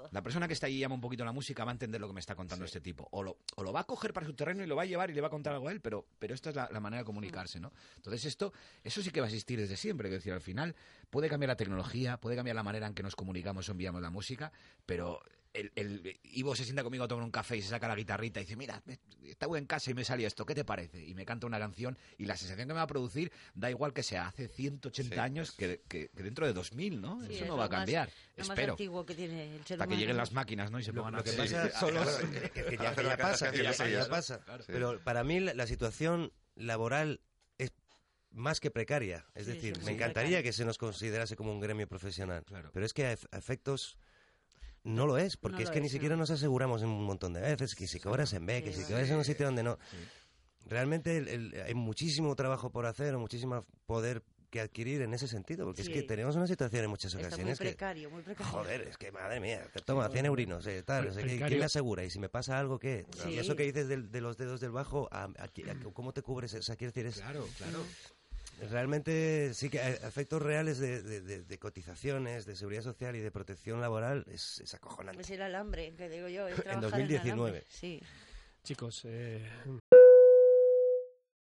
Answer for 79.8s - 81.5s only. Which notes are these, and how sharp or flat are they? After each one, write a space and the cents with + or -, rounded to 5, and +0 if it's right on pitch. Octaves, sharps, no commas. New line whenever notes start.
B4 +25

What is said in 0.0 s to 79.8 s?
La persona que está allí llama un poquito la música va a entender lo que me está contando este tipo. O lo, o lo va a coger para su terreno y lo va a llevar y le va a contar algo a él, pero, pero esta es la, la manera de comunicarse, ¿no? Entonces esto, eso sí que va a existir desde siempre. Es decir, al final puede cambiar la tecnología, puede cambiar la manera en que nos comunicamos o enviamos la música, pero el, el Ivo se sienta conmigo a tomar un café y se saca la guitarrita y dice, mira, me- estaba en casa y me salió esto, ¿qué te parece? Y me canta una canción y la sensación que me va a producir da igual que sea hace 180 Sí. años que, que- que dentro de 2000, ¿no? Sí, Eso es no lo va a más- cambiar. Lo más Espero. antiguo que tiene el ser Hasta que lleguen las máquinas, ¿no? Y se Lo, pongan lo a que pasa son los... que- ya, que la ya pasa, que ya, ya pasa. claro. Pero para mí la, la situación laboral es más que precaria. Es Sí, decir, sí, me encantaría precaria. que se nos considerase como un gremio profesional. Claro. Pero es que a efectos no lo es, porque No es que ni es, siquiera no. nos aseguramos un montón de veces que si cobras en B, que Sí, si sí. cobras en un sitio donde no... Realmente el- el- hay muchísimo trabajo por hacer, o muchísimo poder que adquirir en ese sentido, porque Sí. es que tenemos una situación en muchas Está muy ocasiones que... precario, muy precario. Joder, es que madre mía, te toma 100 eurinos, eh, tal, qué, Precario. ¿quién me asegura? Y si me pasa algo, ¿qué? Sí. Y eso que dices del- de, los dedos del bajo, ¿a, a a- ¿cómo te cubres? O sea, quiero decir, es, Claro, claro. Realmente sí que a- efectos reales de, de- de- de cotizaciones, de seguridad social y de protección laboral es, es acojonante. Es el alambre, que digo yo. Es En trabajar 2019. alambre. Sí. Chicos, eh,